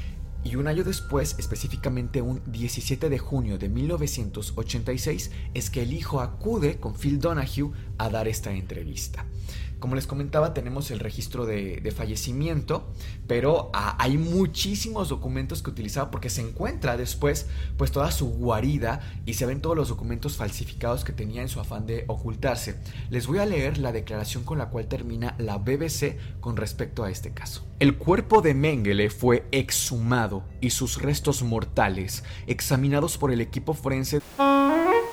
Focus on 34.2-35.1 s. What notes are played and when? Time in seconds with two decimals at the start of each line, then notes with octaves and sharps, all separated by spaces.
34.39 C#4
34.70 D#4
34.75 E4
34.86 F#4
34.92 A#4